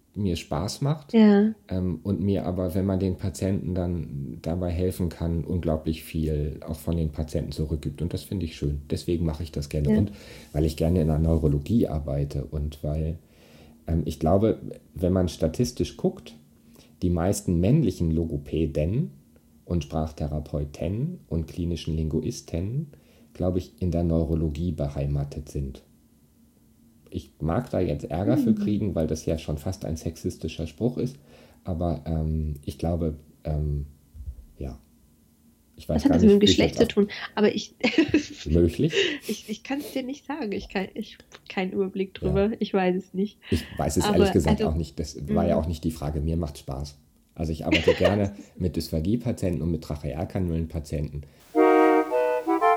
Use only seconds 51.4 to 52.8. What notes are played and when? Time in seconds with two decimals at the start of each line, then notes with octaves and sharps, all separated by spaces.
51.55 D#4 F#4 A#4 F5
52.11 B4 D#5 A5
52.47 E4 G4 F#5
52.60 A4 F5 G5 C6